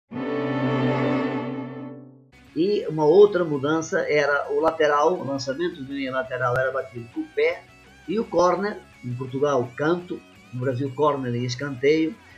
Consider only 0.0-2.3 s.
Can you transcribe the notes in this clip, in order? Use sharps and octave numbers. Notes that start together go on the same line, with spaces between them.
C3 B3 C#4 D4 A4